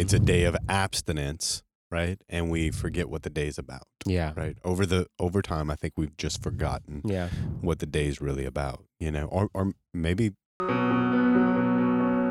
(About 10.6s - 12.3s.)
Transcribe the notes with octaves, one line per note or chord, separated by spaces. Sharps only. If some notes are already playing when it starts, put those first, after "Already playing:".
Already playing: F#3 D#6
B2
B2
B3
F#3
B2
B2
C#4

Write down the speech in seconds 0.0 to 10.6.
It's a day of abstinence, right? And we forget what the day's about, yeah, right? Over the over time, I think we've just forgotten yeah, what the day's really about, you know, or or maybe